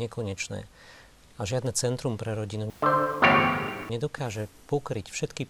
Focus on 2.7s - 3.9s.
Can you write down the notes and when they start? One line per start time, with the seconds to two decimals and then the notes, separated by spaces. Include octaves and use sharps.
2.82 D3 C5
3.22 G1 E2 A2 F3 G4 C#5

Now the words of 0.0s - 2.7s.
nekonečné. A žiadne centrum pre rodinu